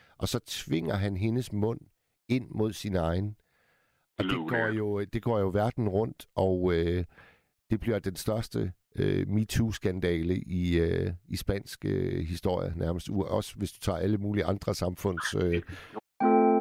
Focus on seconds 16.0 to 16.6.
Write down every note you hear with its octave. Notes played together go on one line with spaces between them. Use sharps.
A3 C4 F4 A4 G5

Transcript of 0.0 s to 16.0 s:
og så tvinger han hendes mund ind mod sin egen. Og det går jo, det går jo verden rundt, og øh, det bliver den største øh, MeToo-skandale i, øh, i spansk øh, historie nærmest. U- Også hvis du tager alle mulige andre samfunds øh,